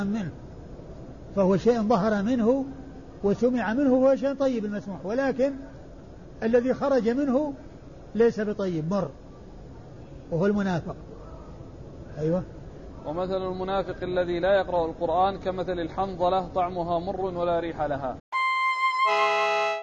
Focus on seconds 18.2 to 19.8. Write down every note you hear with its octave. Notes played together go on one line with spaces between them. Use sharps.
C6
G#4 E5